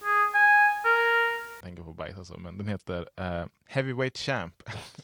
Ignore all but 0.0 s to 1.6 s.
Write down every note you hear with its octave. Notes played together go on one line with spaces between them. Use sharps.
G#4
G#5
A#4